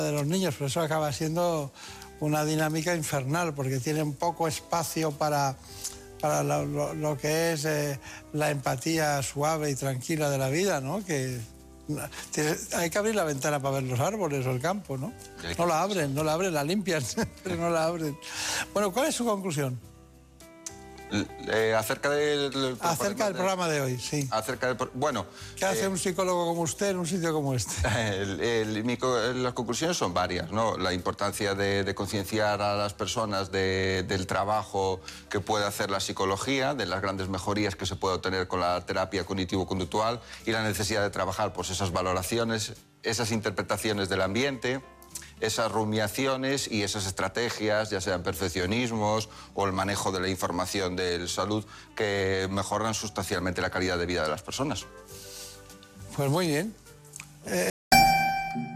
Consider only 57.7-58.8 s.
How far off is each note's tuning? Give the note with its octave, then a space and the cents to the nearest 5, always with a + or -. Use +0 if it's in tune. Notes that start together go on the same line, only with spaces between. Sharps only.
G5 -10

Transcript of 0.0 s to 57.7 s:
de los niños, pero eso acaba siendo una dinámica infernal porque tienen poco espacio para para lo, lo, lo que es eh, la empatía suave y tranquila de la vida, ¿no? Que hay que abrir la ventana para ver los árboles o el campo, ¿no? No la abren, no la abren, la limpian, pero no la abren. Bueno, ¿cuál es su conclusión? Eh, acerca del, acerca del programa de hoy, sí. Acerca del, bueno. ¿Qué hace eh, un psicólogo como usted en un sitio como este? El, el, mi, las conclusiones son varias, ¿no? La importancia de, de concienciar a las personas de, del trabajo que puede hacer la psicología, de las grandes mejorías que se puede obtener con la terapia cognitivo-conductual y la necesidad de trabajar pues, esas valoraciones, esas interpretaciones del ambiente esas rumiaciones y esas estrategias, ya sean perfeccionismos o el manejo de la información de salud, que mejoran sustancialmente la calidad de vida de las personas. Pues muy bien. Eh,